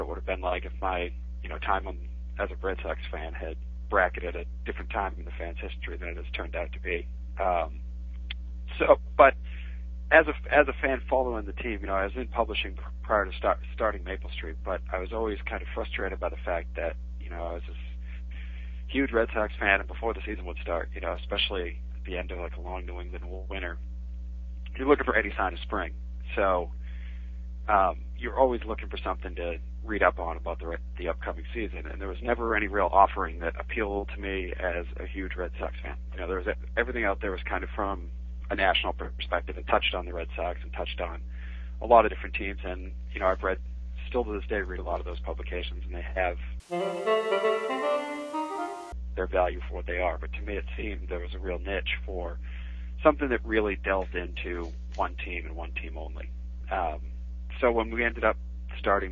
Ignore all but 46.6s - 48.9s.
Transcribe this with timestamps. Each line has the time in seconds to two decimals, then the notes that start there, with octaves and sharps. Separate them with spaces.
46.71 F3
46.81 G3
47.06 A3
47.31 G3
47.44 A3
47.70 C4
47.82 D4
48.33 D#4
48.50 G4
48.58 F4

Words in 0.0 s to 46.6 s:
it would have been like if my, you know, time on as a Red Sox fan had bracketed a different time in the fans' history than it has turned out to be. Um, so, but as a as a fan following the team, you know, I was in publishing prior to start, starting Maple Street, but I was always kind of frustrated by the fact that you know I was this huge Red Sox fan, and before the season would start, you know, especially at the end of like a long New England winter, you're looking for any sign of spring. So um, you're always looking for something to read up on about the the upcoming season, and there was never any real offering that appealed to me as a huge Red Sox fan. You know, there was everything out there was kind of from a national perspective and touched on the Red Sox and touched on a lot of different teams. And you know, I've read still to this day read a lot of those publications, and they have